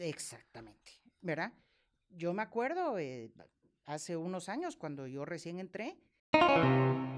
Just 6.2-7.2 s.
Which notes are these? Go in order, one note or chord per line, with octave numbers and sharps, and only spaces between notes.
D#4
F4
C#4
E3
C3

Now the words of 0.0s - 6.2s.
eh, exactamente, ¿verdad? Yo me acuerdo hace unos años, cuando yo recién entré,